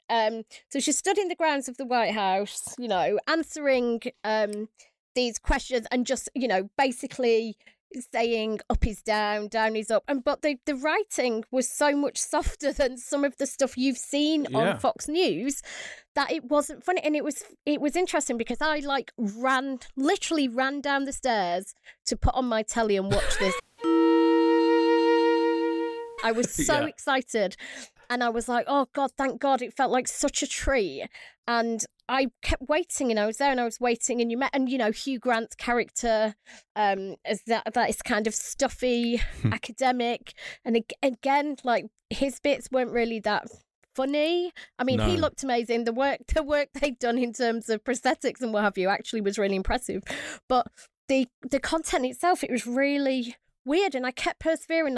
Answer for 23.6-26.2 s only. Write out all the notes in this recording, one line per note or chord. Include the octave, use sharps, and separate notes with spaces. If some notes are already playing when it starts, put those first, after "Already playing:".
E4 A#4